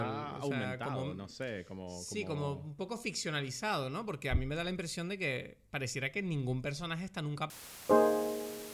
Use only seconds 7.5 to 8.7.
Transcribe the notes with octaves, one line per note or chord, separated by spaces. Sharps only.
A#3 D#4 G#4 C5